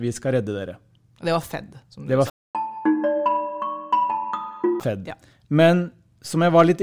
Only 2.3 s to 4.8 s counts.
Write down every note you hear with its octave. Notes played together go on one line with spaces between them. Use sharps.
A5
D#4
D5
B5
C#6
B5
A5
D#6
F4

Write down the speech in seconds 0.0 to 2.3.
vi skal redde dere. Det var Fed. som du det var